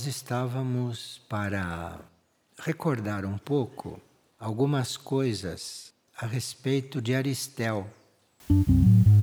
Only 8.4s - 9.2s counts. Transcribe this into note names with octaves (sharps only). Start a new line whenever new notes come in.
F#2 D4
C2 F#2 C4
A2 F#3
G#2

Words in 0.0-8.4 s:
estávamos para recordar um pouco algumas coisas a respeito de Aristel,